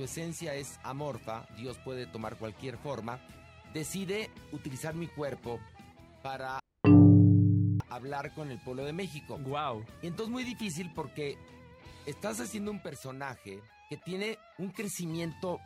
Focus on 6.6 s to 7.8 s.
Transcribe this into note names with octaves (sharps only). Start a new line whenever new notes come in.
G#2 C3 F3 D4